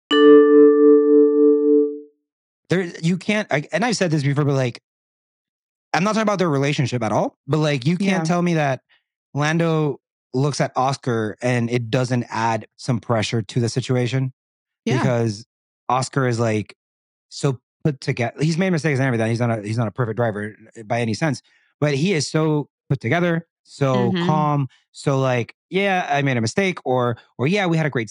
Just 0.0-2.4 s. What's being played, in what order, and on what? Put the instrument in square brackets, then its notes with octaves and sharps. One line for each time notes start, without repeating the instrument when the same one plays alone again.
[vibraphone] D4 A4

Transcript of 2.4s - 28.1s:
There, you can't. I, and I've said this before, but like, I'm not talking about their relationship at all. But like, you can't Yeah. tell me that Lando looks at Oscar and it doesn't add some pressure to the situation yeah, because Oscar is like so put together. He's made mistakes and everything. He's not a he's not a perfect driver by any sense, but he is so put together, so Mhm. calm, so like, yeah, I made a mistake, or or yeah, we had a great